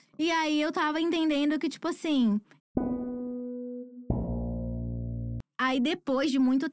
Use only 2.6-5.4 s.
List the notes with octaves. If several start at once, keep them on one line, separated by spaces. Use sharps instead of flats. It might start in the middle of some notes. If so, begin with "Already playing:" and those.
B3
A#1